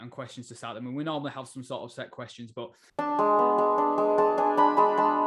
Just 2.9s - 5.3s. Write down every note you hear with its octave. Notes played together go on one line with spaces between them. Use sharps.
D4 A5
G#3
B3
G#3
D4
G#3
G#3 A5
D4 G#5
D4 B5
G#3 B5
G#3 A5